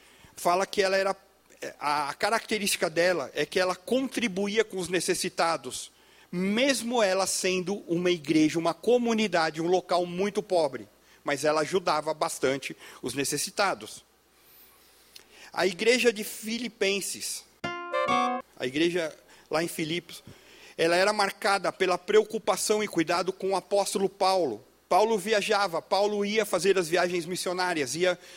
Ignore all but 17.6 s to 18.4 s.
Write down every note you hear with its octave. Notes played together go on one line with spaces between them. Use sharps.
F4
C5 D5
B3 C5 C#5 C#6 D6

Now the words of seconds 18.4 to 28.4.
a igreja lá em Filipos, ela era marcada pela preocupação e cuidado com o apóstolo Paulo. Paulo viajava, Paulo ia fazer as viagens missionárias, ia